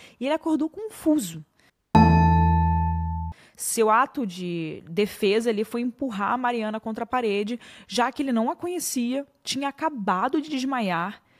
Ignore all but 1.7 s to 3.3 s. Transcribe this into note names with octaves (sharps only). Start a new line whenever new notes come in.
E2 E3 A3 A5